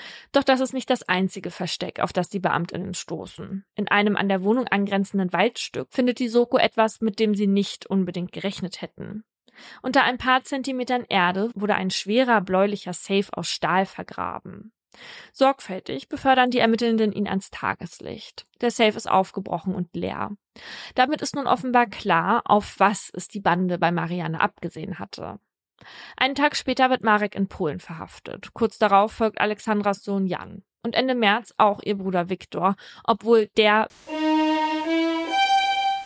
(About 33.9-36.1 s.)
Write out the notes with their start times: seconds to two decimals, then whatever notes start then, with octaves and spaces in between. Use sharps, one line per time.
34.12 D#4
34.89 E4
35.30 G5